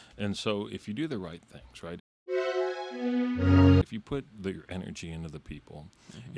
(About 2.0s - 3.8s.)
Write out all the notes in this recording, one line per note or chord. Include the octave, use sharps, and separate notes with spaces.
F#4 C5 E5 F#5
G#5
B3
F#2 C#3 C#4 A#4 D#6 F6